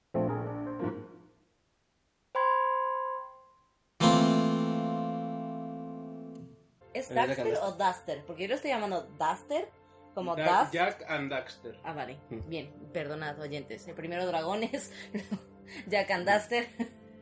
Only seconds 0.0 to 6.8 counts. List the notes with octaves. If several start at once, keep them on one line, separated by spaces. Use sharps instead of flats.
A#1 F3 A3 C4
G#4 A#4
D4
C5
G#2 F3 A#3
C5 G5 B5 C6 G#6
E3 A3 A#3 C4 F4